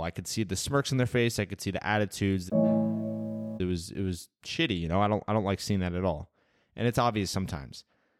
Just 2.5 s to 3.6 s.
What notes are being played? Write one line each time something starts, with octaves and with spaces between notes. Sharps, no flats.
A2 E3 C#5 D#5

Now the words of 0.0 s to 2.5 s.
I could see the smirks in their face. I could see the attitudes.